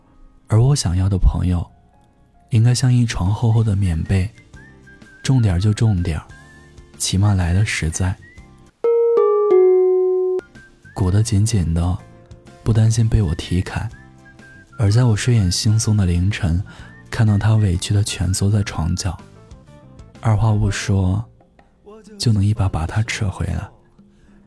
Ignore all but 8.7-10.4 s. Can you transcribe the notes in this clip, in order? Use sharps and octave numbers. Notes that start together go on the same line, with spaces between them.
A#4
G#4
F#4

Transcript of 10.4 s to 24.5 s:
裹得紧紧的，不担心被我踢开。而在我睡眼惺忪的凌晨，看到他委屈的蜷缩在床角，二话不说，就能一把把他扯回来。